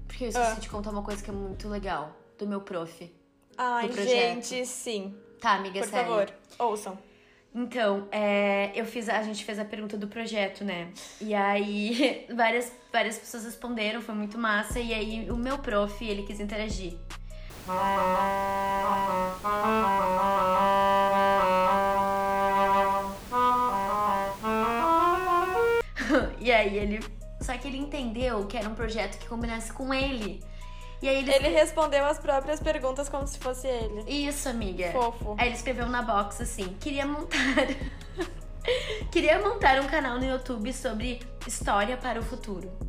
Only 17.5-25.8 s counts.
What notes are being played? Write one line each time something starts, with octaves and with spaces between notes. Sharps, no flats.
F#3
G3
F#3
G3
G#3
G3
F#3
G#3
A3
G3
F#3
G3
F#3
G3
G3
F#3
G3
G3
B3
B3
G3
G#3
G3
A3
A#3
E4
F4
F#4
F4
F#4
A#4